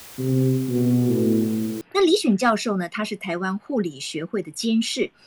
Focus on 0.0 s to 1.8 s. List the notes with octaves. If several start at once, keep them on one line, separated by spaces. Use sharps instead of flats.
C3
B2
A2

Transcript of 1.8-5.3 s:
那李选教授呢，他是台湾护理学会的监事，